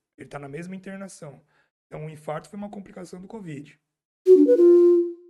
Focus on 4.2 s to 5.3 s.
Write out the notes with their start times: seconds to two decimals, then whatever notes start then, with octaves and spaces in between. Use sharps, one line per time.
4.27 F#4
4.37 D4
4.47 B4
4.57 F4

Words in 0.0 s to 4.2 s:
Ele tá na mesma internação. Então, o infarto foi uma complicação do Covid.